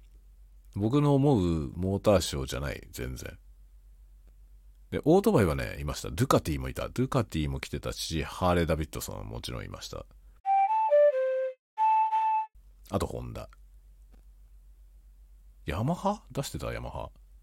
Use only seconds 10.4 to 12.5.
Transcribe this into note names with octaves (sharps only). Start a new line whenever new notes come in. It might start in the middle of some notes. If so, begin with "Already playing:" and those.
G5
A5
D5
C5
A5
A5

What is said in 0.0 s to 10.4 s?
僕の思うモーターショーじゃない、全然。で、オートバイはね、いました。ドゥカティもいた。ドゥカティも来てたし、ハーレー・ダビッドソンはもちろんいました。